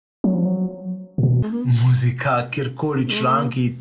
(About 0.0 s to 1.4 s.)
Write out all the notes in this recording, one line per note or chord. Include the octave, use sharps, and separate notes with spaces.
F#3
F3
F#3
A#2
B2